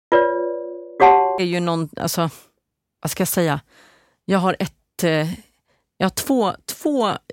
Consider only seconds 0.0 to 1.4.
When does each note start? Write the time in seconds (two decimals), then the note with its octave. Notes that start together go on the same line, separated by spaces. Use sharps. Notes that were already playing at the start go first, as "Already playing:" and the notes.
0.12 F4 B4 C#5 D5
1.00 F#4 G4 C#5 F#5 A5 C6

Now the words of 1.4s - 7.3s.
är ju någon, alltså, vad ska jag säga, jag har ett, eh, jag har två, två